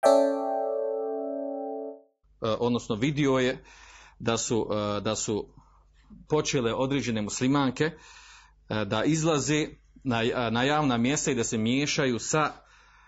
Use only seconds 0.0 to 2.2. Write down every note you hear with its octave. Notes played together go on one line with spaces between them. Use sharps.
C#4 A4 C#5 D5 E5 G5